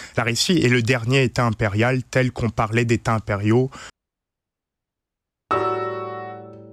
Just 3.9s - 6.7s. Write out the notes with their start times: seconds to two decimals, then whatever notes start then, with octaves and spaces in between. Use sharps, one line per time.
5.51 A2 G3 F#4 A#4 E6